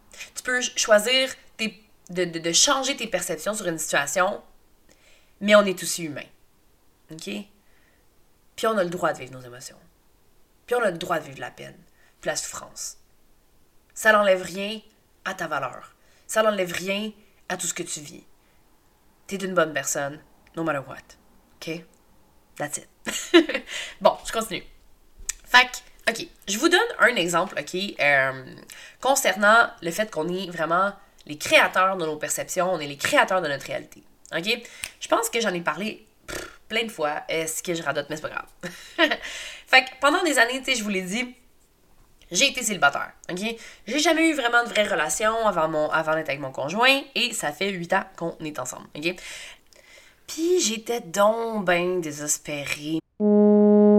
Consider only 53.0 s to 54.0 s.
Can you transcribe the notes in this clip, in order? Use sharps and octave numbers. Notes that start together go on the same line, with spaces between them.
G#3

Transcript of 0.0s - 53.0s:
Tu peux choisir de, changer tes perceptions sur une situation, mais on est aussi humain. OK? Puis on a le droit de vivre nos émotions. Puis on a le droit de vivre la peine, puis la souffrance. Ça n'enlève rien à ta valeur. Ça n'enlève rien à tout ce que tu vis. T'es une bonne personne, no matter what. OK? That's it. bon, je continue. Fait OK, je vous donne un exemple, OK, euh, concernant le fait qu'on est vraiment les créateurs de nos perceptions, on est les créateurs de notre réalité. OK? Je pense que j'en ai parlé plein de fois. Est-ce que je radote, mais c'est pas grave. fait que pendant des années, tu sais, je vous l'ai dit, j'ai été célibataire. OK? J'ai jamais eu vraiment de vraie relation avant, avant d'être avec mon conjoint et ça fait huit ans qu'on est ensemble. OK? Puis j'étais donc ben désespérée.